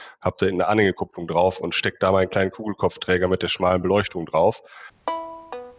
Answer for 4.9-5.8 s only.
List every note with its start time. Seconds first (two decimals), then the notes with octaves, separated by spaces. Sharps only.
5.08 E4
5.52 B3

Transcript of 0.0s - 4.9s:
habe da eine Anhängekupplung drauf und stecke da meinen kleinen Kugelkopfträger mit der schmalen Beleuchtung drauf,